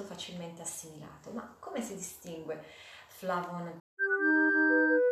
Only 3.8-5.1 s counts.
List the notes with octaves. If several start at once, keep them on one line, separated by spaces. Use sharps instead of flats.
G4 G6
F#6
D#4 G6
G4
D#4
B4
B4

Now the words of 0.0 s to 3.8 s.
facilmente assimilato. Ma come si distingue Flavon